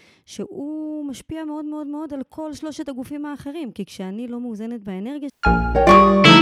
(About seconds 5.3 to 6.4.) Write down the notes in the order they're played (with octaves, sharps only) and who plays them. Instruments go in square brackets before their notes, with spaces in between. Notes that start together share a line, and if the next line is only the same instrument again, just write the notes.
[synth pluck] A#1 G#5 F6
[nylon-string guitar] A#4 C#5 G5
[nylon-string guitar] G3 G#4 [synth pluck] F4 [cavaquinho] D5 C#6 D#6
[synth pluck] D3 F3 D#4 [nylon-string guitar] A3 [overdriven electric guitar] E4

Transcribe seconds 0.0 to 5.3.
שהוא משפיע מאוד מאוד מאוד על כל שלושת הגופים האחרים, כי כשאני לא מאוזנת באנרגיה